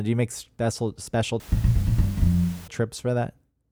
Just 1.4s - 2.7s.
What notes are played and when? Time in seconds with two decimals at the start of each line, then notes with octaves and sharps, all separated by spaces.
1.52 A2
1.64 A#2
1.75 G2
1.87 A2
1.98 G2
2.17 E2
2.21 F2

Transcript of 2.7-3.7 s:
trips for that?